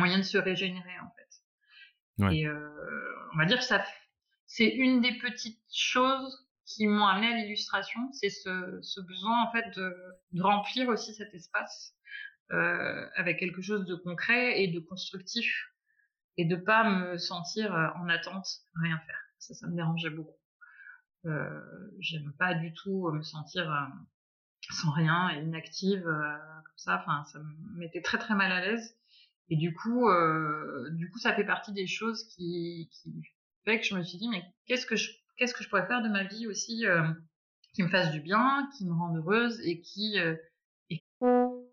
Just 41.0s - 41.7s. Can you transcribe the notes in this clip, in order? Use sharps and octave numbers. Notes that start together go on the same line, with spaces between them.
B3